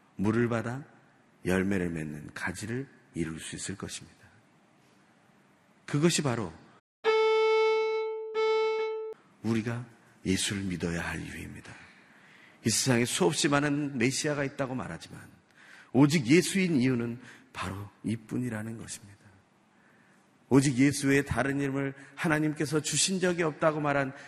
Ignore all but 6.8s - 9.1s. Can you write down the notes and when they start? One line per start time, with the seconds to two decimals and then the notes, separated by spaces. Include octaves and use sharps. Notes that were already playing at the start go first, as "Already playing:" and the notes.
7.04 A4
8.35 A4